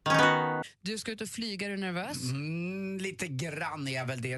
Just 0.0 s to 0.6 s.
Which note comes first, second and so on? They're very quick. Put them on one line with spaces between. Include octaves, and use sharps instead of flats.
D#3 C#4 D#4 B3 F#4